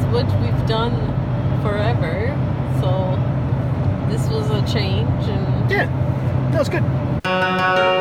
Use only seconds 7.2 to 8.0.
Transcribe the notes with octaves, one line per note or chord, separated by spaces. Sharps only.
F#3
F#3
F#3
A#4